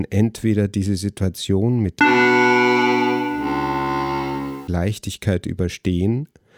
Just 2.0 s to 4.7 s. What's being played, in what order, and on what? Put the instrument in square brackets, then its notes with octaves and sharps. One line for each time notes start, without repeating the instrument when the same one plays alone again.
[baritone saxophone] B2 [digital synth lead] D4
[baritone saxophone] C#2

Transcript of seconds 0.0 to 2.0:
entweder diese Situation mit